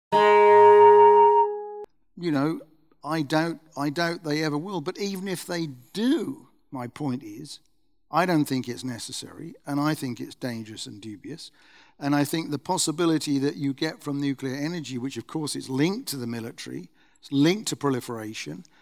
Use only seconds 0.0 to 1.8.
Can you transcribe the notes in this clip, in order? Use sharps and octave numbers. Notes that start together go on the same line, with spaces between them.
G#3 A#5